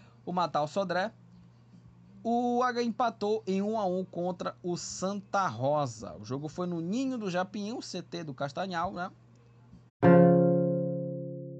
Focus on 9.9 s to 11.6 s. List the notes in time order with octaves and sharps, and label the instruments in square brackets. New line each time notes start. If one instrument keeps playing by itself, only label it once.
[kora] C#3 F3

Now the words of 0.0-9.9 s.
O Matal Sodré. O H empatou em 1 a 1 contra o Santa Rosa. O jogo foi no Ninho do Japinho, CT do Castanhal, né?